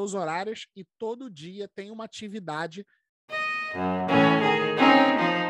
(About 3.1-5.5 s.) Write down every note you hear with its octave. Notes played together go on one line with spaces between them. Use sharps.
D#5
F#2
A2 E3 C#4
D#3 G#4
C4 C#4 D#4
F3 D#4 C5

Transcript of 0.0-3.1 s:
os horários, e todo dia tem uma atividade